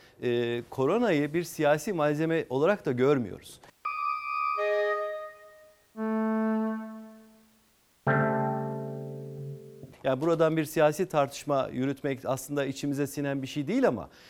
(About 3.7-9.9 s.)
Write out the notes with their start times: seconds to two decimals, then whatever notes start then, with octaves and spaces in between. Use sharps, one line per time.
3.85 D6 D#6
4.58 G#4 D#5
5.97 A3
8.07 C#3 G3 A3 C4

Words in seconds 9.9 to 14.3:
Yani buradan bir siyasi tartışma yürütmek aslında içimize sinen bir şey değil ama